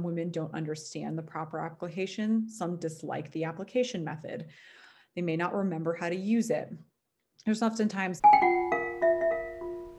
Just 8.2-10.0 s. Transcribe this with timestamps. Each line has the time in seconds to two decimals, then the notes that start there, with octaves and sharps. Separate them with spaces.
8.24 G#5
8.33 G5
8.42 F4 F#5
8.72 A#4 F5
9.02 F4 E5
9.21 E5
9.31 A#4 F5
9.61 F4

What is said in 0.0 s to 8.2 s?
women don't understand the proper application, some dislike the application method. They may not remember how to use it. There's oftentimes